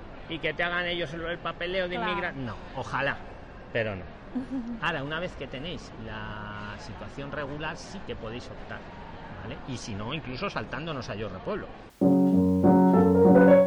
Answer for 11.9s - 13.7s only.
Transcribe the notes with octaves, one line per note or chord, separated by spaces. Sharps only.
C#3 F#3
F#2
C#3 F#3
F#2 A4
A#4
C#3 F#3
B4
C#5